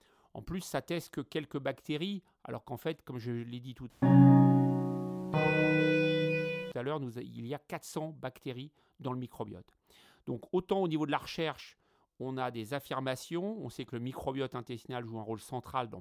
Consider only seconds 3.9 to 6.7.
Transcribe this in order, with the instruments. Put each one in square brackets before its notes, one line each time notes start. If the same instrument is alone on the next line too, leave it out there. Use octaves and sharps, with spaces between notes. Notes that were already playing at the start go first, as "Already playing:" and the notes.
[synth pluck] C3 C#4 [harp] F#3 D#4 G#5
[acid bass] D#3 [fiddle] B4